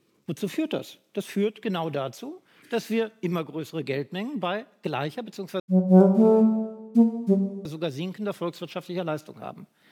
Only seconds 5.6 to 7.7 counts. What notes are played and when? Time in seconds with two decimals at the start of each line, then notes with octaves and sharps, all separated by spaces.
5.69 F#3
5.88 F#3
6.01 G3
6.16 A3
6.95 A#3
7.27 G3